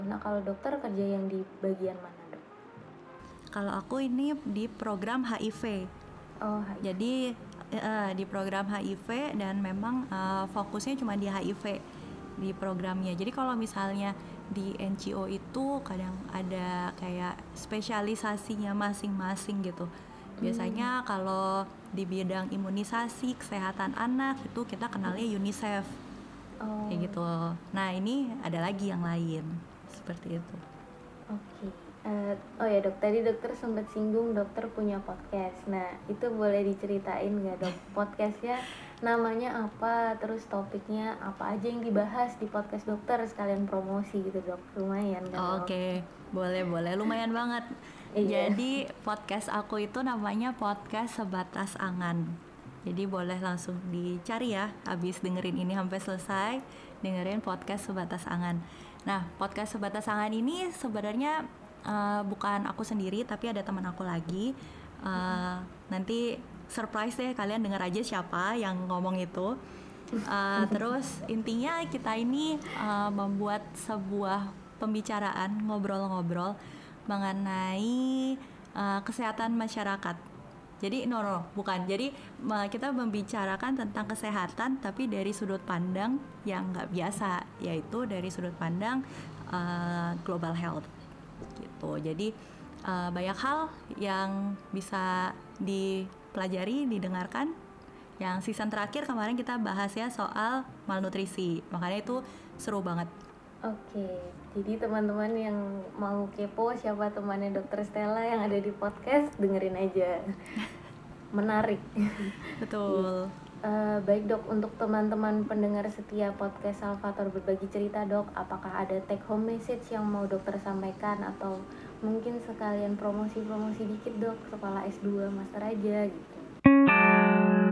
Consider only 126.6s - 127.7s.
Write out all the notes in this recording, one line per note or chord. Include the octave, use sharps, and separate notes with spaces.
C#4
F#3 G#3 A5 D6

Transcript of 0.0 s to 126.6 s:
Nah kalau dokter kerja yang di bagian mana dok? Kalau aku ini di program HIV. Oh, hai. Jadi eh, di program HIV dan memang eh, fokusnya cuma di HIV di programnya. Jadi kalau misalnya di NGO itu kadang ada kayak spesialisasinya masing-masing gitu. Biasanya kalau di bidang imunisasi, kesehatan anak itu kita kenalnya UNICEF Oh, kayak gitu. Nah, ini ada lagi yang lain. Seperti itu. Oke. Eh, oh ya dok, tadi dokter sempat singgung dokter punya podcast. Nah, itu boleh diceritain nggak dok? Podcastnya namanya apa? Terus topiknya apa aja yang dibahas di podcast dokter? Sekalian promosi gitu dok. Lumayan kan? Oke, boleh boleh, lumayan banget. Iya. Jadi podcast aku itu namanya podcast sebatas angan. Jadi boleh langsung dicari ya, habis dengerin ini sampai selesai, dengerin podcast sebatas angan. Nah, podcast sebatas angan ini sebenarnya eh, bukan aku sendiri, tapi ada teman aku lagi. Eh, nanti surprise deh kalian denger aja siapa yang ngomong itu. Uh, terus intinya kita ini uh, membuat sebuah pembicaraan ngobrol-ngobrol mengenai uh, kesehatan masyarakat. Jadi no, bukan. Jadi kita membicarakan tentang kesehatan tapi dari sudut pandang yang nggak biasa, yaitu dari sudut pandang uh, global health gitu. Jadi uh, banyak hal yang bisa dipelajari, didengarkan. Yang season terakhir kemarin kita bahas ya soal malnutrisi, makanya itu seru banget. Oke, jadi teman-teman yang mau kepo siapa temannya dokter Stella yang ada di podcast, dengerin aja. Menarik. Betul. Eh, baik dok, untuk teman-teman pendengar setia podcast Salvator berbagi cerita dok, apakah ada take home message yang mau dokter sampaikan atau mungkin sekalian promosi-promosi dikit dok, sekolah S2 master aja gitu.